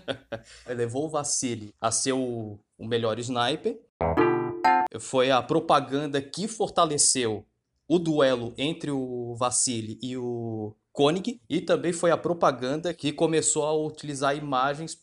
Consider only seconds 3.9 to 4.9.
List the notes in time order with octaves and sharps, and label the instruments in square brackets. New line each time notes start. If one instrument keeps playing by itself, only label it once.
[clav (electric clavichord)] E2 G#2
[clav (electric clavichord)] B2 D3 G4 [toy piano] D#4 F4 A4
[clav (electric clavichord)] C4 F4 [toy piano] F#5 A5